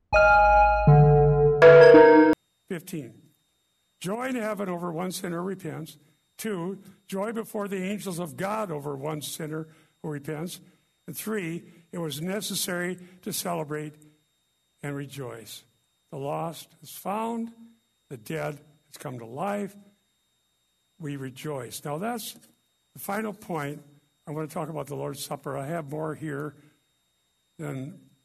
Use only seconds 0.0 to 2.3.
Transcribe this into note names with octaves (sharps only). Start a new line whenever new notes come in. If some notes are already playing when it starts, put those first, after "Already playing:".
A1 D#5 G#5 F6
D3
B4 E5 F6
A#4 G#6
D#4